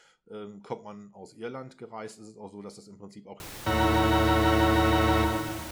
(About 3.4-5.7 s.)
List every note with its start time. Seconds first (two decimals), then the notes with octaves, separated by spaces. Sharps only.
3.66 D#2 A2 E4 C#5 F#5 A#5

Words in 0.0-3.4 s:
Ähm, kommt man aus Irland gereist, ist es auch so, dass es im Prinzip auch